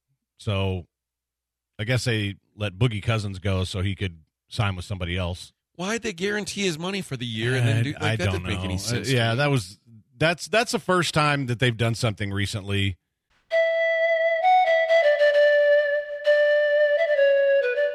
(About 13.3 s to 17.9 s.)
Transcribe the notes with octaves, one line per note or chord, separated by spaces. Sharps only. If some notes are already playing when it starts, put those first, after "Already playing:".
E5
F#5
E5
E5
D5
D5
D5
D5
E5
D5
C#5
B4
D5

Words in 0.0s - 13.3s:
So I guess they let Boogie Cousins go so he could sign with somebody else. Why'd they guarantee his money for the year and then do like, I that don't didn't know. make any sense? Uh, yeah, that was that's that's the first time that they've done something recently